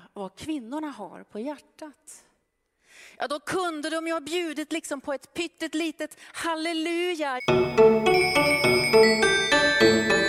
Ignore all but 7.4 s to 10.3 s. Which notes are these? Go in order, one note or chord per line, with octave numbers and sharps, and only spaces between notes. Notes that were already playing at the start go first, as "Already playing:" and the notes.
Already playing: C#7
B2
A3
F#4 C#7
D7
C#7
D4 C#7
D7
C#7
B2 C#7
C#7
A3
B6
G4 G6
D4 A6
A2 B6
G3 A6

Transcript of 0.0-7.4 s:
vad kvinnorna har på hjärtat, ja då kunde de ju ha bjudit liksom på ett pyttet litet halleluja.